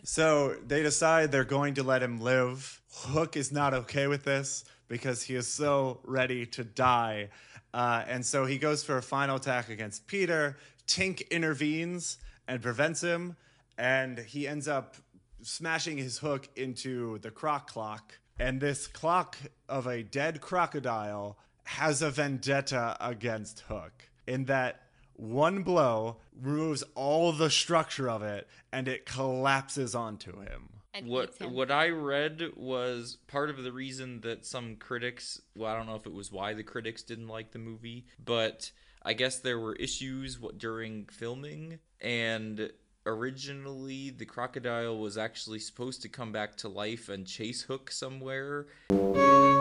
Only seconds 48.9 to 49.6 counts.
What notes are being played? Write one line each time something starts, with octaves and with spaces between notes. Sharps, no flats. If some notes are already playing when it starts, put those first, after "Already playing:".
Already playing: G2
C#3 C#5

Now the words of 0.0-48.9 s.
So they decide they're going to let him live. Hook is not okay with this because he is so ready to die. Uh, and so he goes for a final attack against Peter. Tink intervenes and prevents him. And he ends up smashing his hook into the croc clock. And this clock of a dead crocodile has a vendetta against Hook in that one blow removes all the structure of it and it collapses onto him. And What him. what I read was part of the reason that some critics, well, I don't know if it was why the critics didn't like the movie, but I guess there were issues what- during filming, and originally the crocodile was actually supposed to come back to life and chase Hook somewhere,